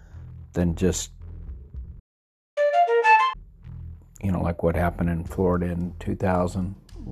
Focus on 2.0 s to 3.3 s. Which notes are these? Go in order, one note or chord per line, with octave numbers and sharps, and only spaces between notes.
D5
F5
A#4
A5
C6